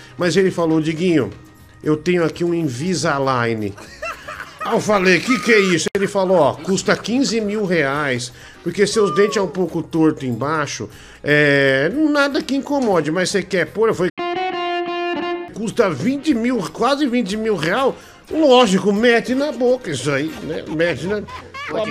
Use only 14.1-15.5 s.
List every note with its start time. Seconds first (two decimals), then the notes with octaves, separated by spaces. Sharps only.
14.19 F4
14.36 F#4
14.53 F4
14.88 F4
15.16 D4
15.22 F4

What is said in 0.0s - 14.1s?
Mas ele falou, Diguinho, eu tenho aqui um Invisalign. Aí eu falei, que que é isso? Ele falou, ó, custa 15 mil reais, porque seus dentes é um pouco torto embaixo, é, nada que incomode, mas você quer pôr? Falei,